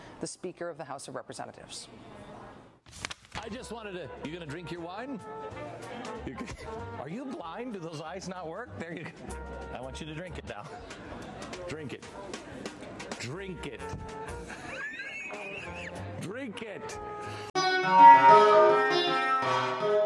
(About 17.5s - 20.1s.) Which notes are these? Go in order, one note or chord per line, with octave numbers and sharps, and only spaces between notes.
F#4
F#3
C#4
C3
G#3
A#2
C4
F4
C4
B2
G#3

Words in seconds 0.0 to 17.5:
the Speaker of the House of Representatives. I just wanted to. You gonna drink your wine? You- Are you blind? Do those eyes not work? There you. I want you to drink it now. Drink it. Drink it. Drink it.